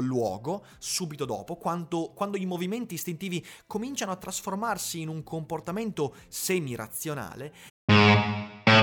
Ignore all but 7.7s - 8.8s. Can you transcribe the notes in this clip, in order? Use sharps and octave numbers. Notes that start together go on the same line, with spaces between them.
G#2
A2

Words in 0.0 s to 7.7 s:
luogo, subito dopo, quando, quando, i movimenti istintivi cominciano a trasformarsi in un comportamento semi-razionale,